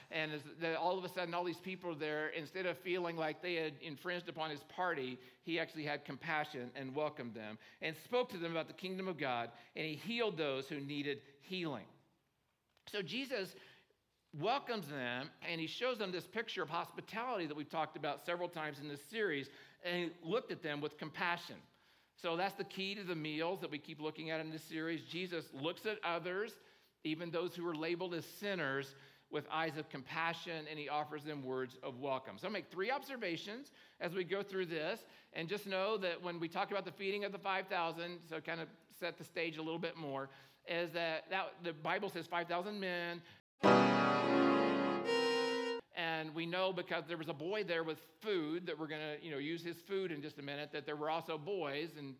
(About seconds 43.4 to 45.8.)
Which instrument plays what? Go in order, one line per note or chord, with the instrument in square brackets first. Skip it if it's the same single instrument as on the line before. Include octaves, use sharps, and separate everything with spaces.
[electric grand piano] B2 G3 [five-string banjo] D#3 E3 B3 [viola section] C#4 [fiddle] G#4
[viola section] A3 C#4 F4
[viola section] C4 B4 [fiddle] A#4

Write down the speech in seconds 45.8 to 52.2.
and we know because there was a boy there with food that we're going to you know use his food in just a minute that there were also boys and